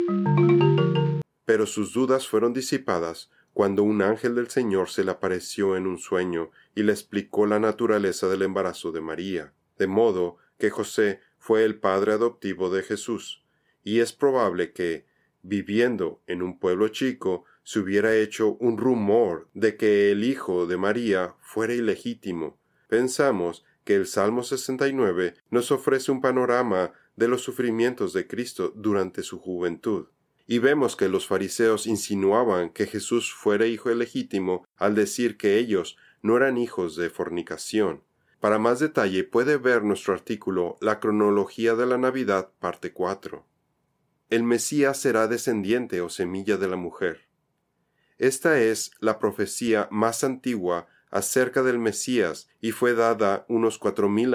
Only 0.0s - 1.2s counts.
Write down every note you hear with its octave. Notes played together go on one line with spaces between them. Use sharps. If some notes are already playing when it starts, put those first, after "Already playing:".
Already playing: F4
G3
D3
F4
A3
F4
D3 G4
F3 A#4
D3 A#4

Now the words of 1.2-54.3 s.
Pero sus dudas fueron disipadas cuando un ángel del Señor se le apareció en un sueño y le explicó la naturaleza del embarazo de María, de modo que José fue el padre adoptivo de Jesús, y es probable que, viviendo en un pueblo chico, se hubiera hecho un rumor de que el hijo de María fuera ilegítimo. Pensamos que el Salmo 69 nos ofrece un panorama de los sufrimientos de Cristo durante su juventud. Y vemos que los fariseos insinuaban que Jesús fuera hijo ilegítimo al decir que ellos no eran hijos de fornicación. Para más detalle puede ver nuestro artículo La cronología de la Navidad, parte 4. El Mesías será descendiente o semilla de la mujer. Esta es la profecía más antigua acerca del Mesías y fue dada unos cuatro mil